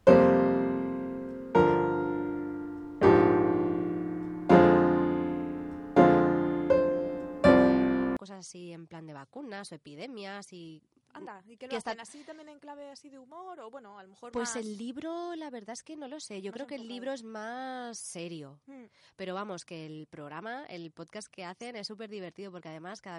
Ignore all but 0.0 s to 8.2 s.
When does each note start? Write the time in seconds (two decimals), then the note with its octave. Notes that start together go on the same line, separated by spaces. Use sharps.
0.07 F2 C3 G3 A#3 C5
1.55 G2 D3 F3 A#4
3.01 A#1 G#2 F3 G4
4.49 F2 D3 G#3 C4 F4
5.96 F2 D3 G#3 C4 F4
6.70 C5
7.44 C2 C3 F3 C4 D5